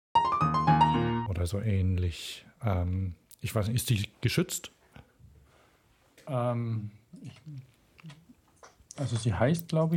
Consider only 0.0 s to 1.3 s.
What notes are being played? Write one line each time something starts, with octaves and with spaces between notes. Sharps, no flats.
A#5
C6
D6
D#2 D#6
C6
D#2 G#5
A#5
A#2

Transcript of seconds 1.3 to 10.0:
oder so ähnlich. Ähm, ich weiß nicht, ist die geschützt? Ähm, also sie heißt, glaube